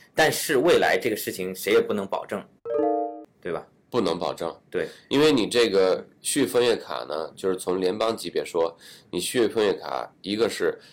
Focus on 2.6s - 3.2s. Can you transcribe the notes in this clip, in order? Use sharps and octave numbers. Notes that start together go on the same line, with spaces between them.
D#4 A4 A#4 D5 F5